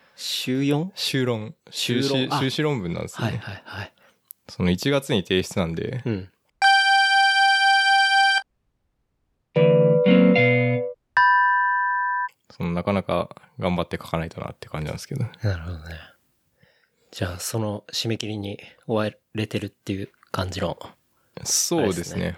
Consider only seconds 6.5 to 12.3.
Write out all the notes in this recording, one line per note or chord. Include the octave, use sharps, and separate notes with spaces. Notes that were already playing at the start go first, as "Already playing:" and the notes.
G5 G6
D2 E3 B4 D5
F#3 A#3 C4
B2 B3 F5
B5 G6 A6